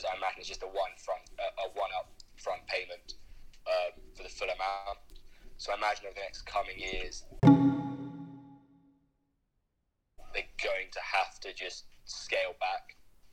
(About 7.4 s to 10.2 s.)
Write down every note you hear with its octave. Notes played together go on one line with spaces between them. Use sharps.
C3 E3 C#4